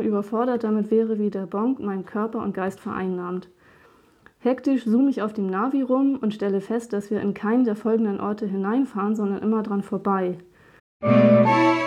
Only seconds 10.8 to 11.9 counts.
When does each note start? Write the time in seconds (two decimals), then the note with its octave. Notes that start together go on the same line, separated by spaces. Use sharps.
11.02 B2 G#3 A3 D5
11.45 E4 C#5 A5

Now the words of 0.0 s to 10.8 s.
überfordert damit wäre, wie der Bonk meinen Körper und Geist vereinnahmt. Hektisch zoome ich auf dem Navi rum und stelle fest, dass wir in keinen der folgenden Orte hineinfahren, sondern immer dran vorbei.